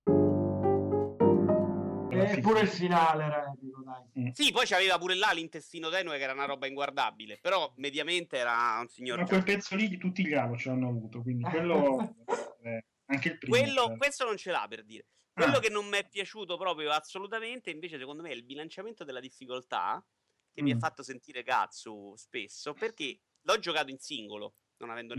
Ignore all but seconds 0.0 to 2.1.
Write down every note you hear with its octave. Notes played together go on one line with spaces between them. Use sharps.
G1 G2 D3 F3 G#4
G4
G#4
G#1 G2 F3 A#4
D#5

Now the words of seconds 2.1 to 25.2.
E pure il finale era epico, dai. Sì, poi c'aveva pure là l'intestino tenue che era una roba inguardabile, però mediamente era un signor Ma quel pezzo lì di tutti gli Halo ce l'hanno avuto, quindi quello... eh, anche il primo. Quello, cioè. questo non ce l'ha per dire. Quello Ah. che non mi è piaciuto proprio assolutamente, invece, secondo me, è il bilanciamento della difficoltà che mi ha Mm. fatto sentire cazzo spesso perché l'ho giocato in singolo, non avendo Mm.